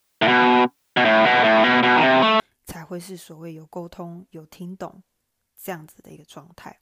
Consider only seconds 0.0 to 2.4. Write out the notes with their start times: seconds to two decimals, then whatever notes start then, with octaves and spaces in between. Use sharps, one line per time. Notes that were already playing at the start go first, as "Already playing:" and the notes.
0.22 A2
0.28 B2
0.97 B2
1.05 A2
1.25 B2
1.44 A2
1.64 B2
1.83 B2
1.96 D#3
2.02 C3
2.22 A3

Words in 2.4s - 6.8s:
才会是所谓有沟通、有听懂这样子的一个状态。